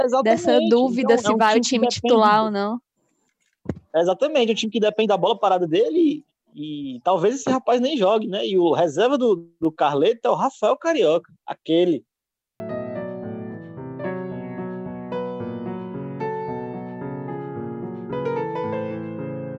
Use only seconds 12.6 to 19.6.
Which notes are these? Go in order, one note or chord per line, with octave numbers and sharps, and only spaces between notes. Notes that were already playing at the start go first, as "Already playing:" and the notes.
Already playing: A2 F#3 E5
B2 D#5
F#3 D5
A2
E3
C3
D5
F#3 C#5
B2
F#3
B2
F#3 B4
A#2
F#3
C#3
F#3 A4
B2
F#3
C#3
F3 G#4
A#2
F#3
C#3 B4
A#4
E3 A4
B4
A2
C5
E3
C#3